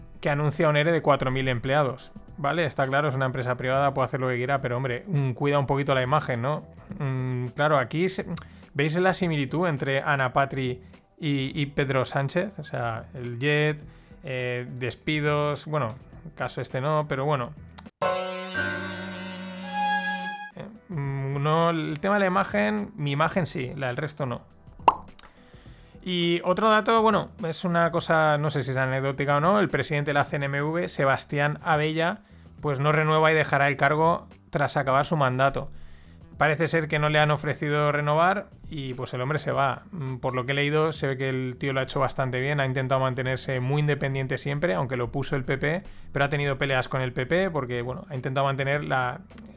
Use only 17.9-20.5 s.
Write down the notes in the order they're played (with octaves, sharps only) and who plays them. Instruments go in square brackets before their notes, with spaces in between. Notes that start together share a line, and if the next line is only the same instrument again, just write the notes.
[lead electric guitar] F#3 [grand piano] C5 C#5 F#5 [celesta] E6
[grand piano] G1 D4 F4 [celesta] F#6 G6
[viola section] G#5